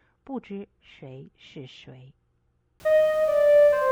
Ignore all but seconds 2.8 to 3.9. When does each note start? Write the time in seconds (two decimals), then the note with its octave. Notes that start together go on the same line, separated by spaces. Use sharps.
2.85 D#5
3.28 D5
3.72 C5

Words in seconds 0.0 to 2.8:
不知谁是谁。